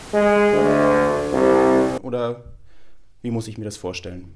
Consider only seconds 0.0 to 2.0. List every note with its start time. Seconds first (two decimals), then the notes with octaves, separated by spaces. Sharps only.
0.14 G#3
0.53 D2
1.33 C2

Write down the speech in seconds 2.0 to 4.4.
Oder Wie muss ich mir das vorstellen?